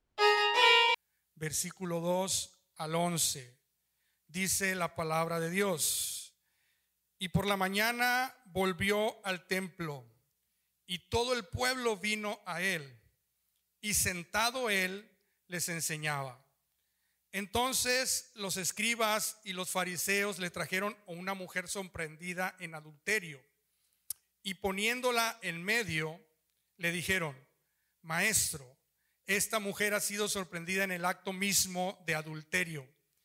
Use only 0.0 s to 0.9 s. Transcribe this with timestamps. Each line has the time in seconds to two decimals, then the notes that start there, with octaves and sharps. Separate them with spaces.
0.18 G#4 A#5
0.54 A#4 B4